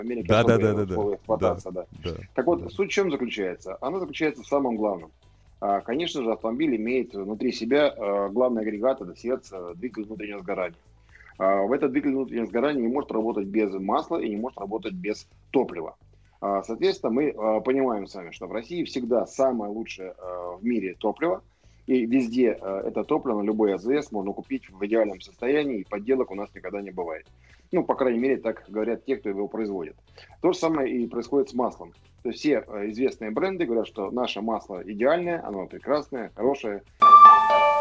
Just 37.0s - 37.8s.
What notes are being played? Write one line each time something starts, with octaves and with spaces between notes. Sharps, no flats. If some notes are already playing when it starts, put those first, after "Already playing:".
D6
A5
D5